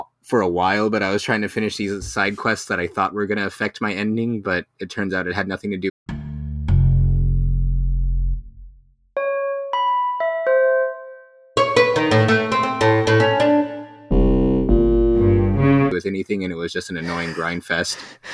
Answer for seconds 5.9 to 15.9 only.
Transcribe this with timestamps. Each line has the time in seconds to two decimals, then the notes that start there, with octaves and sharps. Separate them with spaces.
6.09 D2
6.68 F1
9.17 C#5
9.73 B5
10.20 E5
10.47 C5
11.57 C#5
11.76 B4
11.96 D#3
12.11 A2
12.28 A3
12.52 C4
12.63 C4
12.81 A2
13.07 A2
13.20 C#4
13.40 D4
14.11 E1 C2
14.69 G1 A#2
15.15 G2
15.58 C#3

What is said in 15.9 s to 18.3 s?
with anything, and it was just an annoying grind fest.